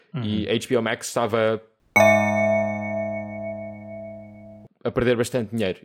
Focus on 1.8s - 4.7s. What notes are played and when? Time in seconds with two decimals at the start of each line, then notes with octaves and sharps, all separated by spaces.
1.96 G#2 E5 C#7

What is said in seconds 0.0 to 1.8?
E a HBO Max estava